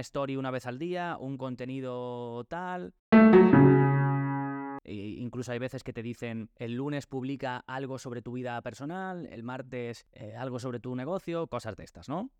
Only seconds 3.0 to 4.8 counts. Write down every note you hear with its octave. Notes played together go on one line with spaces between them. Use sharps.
A3
F#3
C#3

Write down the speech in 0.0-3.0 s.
story una vez al día, un contenido tal.